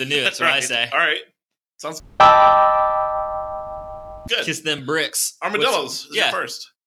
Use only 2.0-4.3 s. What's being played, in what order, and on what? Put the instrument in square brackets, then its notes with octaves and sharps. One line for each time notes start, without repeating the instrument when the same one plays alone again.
[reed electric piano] D#5 G5 A5 B5 D6 E6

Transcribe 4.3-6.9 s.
good. Kiss them bricks. Armadillos yeah. first.